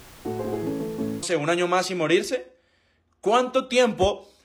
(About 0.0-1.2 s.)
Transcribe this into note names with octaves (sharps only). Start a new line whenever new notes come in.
A2 F#4 A4
A2 F#4 G#4 C5
E4 G#4
E3 A3 C#4
E3 A3
A2 A3 C#4